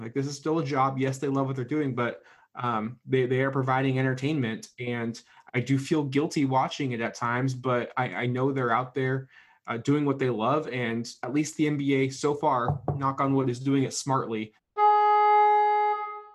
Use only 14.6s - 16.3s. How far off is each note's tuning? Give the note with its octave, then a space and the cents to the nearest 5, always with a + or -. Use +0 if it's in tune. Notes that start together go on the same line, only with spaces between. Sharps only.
G#4 +15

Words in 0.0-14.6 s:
Like this is still a job. Yes, they love what they're doing, but um, they they are providing entertainment, and I do feel guilty watching it at times, but I, I know they're out there uh, doing what they love, and at least the NBA so far, knock on wood, is doing it smartly.